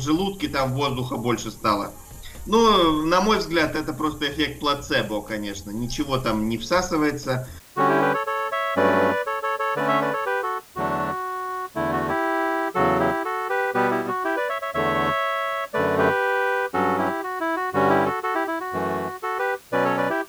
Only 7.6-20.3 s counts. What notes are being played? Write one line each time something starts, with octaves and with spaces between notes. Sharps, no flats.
D3 G3 C#4 F#4
E4 G4
G4 B4
A4 C#5
A4 C#5
C#5 E5
G2 F#3 A3 C#4 B4 D5
A4 C#5
A4 C#5
A4 C#5
D3 A3 C#4 B4 D5
C#5 E5
B4 D5
A4 C#5
G4 B4
F#4 A4
E2 D3 F#3 A3 D4 F#4
E2 D3 A3 E4
F#4
E4 G4
E2 C#3 F#3 F#4 A4
E4 G4
F#4 A4
G4 B4
B2 G3 B3 G4 B4
E4 G4
F#4
E4 G4
B4 D5
C#5 E5
C#5 E5
E2 D3 A3 C#5 E5
F#2 D3 A3 B4 D5
G4 B4
G2 F#3 C#4 F#4 A4
E4 G4
F#4
E4
F#4
G2 D3 G3 C#4 F#4
E4 G4
F#4 A4
F#4 A4
E4 G4
E4
F#4
F#2 E3 A3
F#4 A4
G4 B4
B2 F#3 C#4 B4 D5
A4 C#5
B4 D5
E4 G4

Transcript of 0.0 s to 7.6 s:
желудке там воздуха больше стало. Ну, на мой взгляд, это просто эффект плацебо, конечно. Ничего там не всасывается.